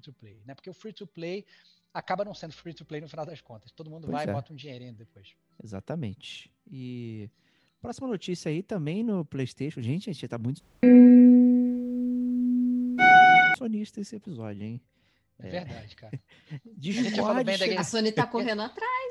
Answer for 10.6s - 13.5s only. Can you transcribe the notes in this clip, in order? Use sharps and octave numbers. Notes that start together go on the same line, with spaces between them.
B3
F#5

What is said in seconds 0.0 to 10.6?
to play, né? Porque o free to play acaba não sendo free to play no final das contas. Todo mundo pois vai é. e bota um dinheirinho depois. Exatamente. E próxima notícia aí também no PlayStation. Gente, a gente tá muito